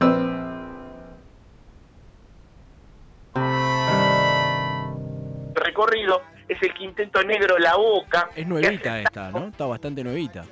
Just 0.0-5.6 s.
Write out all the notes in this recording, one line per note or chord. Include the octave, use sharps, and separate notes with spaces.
A#1 C4 B4 E6
C3 A3 B5
G2 D#3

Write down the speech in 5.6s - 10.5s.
recorrido, es el quinteto negro La Boca. Es nuevita esta, ¿no? Está bastante nuevita.